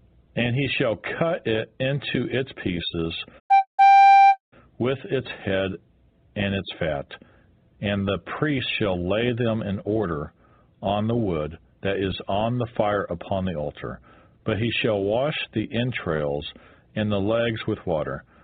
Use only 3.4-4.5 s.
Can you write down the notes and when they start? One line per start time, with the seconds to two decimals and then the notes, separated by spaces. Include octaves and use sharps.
3.50 G5
3.79 G5